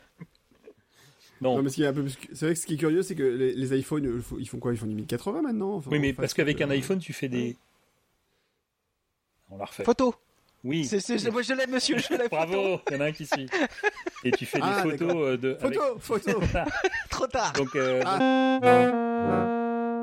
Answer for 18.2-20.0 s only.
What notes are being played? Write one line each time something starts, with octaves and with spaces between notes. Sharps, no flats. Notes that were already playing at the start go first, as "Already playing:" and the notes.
Already playing: C4
A#2 F3 B3
A#3
G2 D#3 F#3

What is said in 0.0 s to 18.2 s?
non. mais c'est vrai que ce qui est curieux, c'est que les, iPhones, ils font quoi? Ils font du 1080 maintenant? Oui, mais parce qu'avec un iPhone, tu fais des. On la refait. Photo oui. C'est, moi je l'aime, monsieur, je l'aime. Bravo, il y en a un qui suit. Et tu fais des ah, photos euh, de. Photo, photo. Trop tard. Donc, euh, ah.